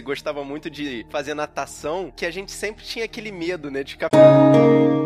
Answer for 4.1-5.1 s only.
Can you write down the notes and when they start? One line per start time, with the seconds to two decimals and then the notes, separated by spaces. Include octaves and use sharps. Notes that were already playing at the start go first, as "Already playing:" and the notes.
4.13 C#3 D#4
4.54 A#3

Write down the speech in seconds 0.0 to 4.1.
gostava muito de fazer natação, que a gente sempre tinha aquele medo, né, de ficar